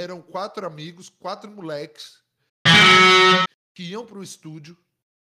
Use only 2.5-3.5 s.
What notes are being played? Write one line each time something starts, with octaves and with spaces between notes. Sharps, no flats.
E3
G#3
F#3